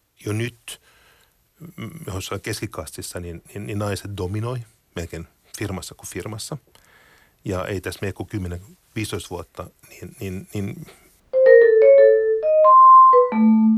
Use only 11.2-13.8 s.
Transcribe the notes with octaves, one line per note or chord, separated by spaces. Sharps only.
C5
A#4
A4
C#5
A4
D#5
C6
B4
A3